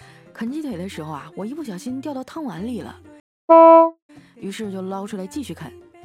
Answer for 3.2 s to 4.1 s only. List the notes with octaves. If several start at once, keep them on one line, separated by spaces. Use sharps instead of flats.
E4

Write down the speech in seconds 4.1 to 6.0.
于是就捞出来继续啃。